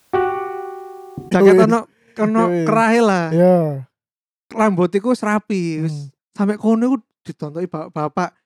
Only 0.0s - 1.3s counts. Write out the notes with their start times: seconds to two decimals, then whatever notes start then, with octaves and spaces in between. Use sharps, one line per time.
0.13 F#4 G4 F#5